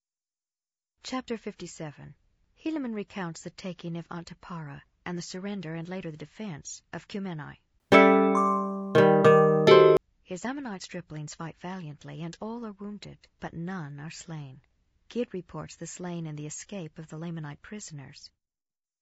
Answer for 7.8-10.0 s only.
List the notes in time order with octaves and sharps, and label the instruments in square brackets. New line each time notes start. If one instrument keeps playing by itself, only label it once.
[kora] G3 D5 E5 [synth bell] C#4 A4 C#7
[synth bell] C6 D6
[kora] D#3 G3
[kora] D#3 [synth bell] D6
[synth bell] F#4 G4 D#5 [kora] A4 C5